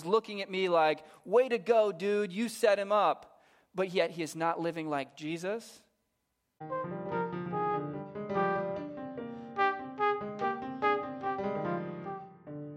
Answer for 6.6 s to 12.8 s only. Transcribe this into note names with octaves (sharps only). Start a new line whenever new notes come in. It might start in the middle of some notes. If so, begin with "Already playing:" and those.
Already playing: D#3
C5
F3
G3
G3
F3 A#4
F3
F3
D#3 G#4
D3
G3
G#3
G3
F3 G4
G3
D4
C4
A#3
D4 G4
C4
G#4
G#3
A#3 G4
C4
D4 G#4
C4
C4 G4
G3
G#3
D#3
F3 F4
G4
D3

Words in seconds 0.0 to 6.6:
looking at me like, way to go, dude, you set him up, but yet he is not living like Jesus,